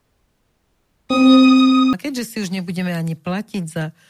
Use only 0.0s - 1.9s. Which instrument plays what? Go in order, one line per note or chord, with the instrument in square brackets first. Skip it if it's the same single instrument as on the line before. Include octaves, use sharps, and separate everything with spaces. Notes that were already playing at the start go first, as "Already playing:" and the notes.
[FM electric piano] C4 [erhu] D#6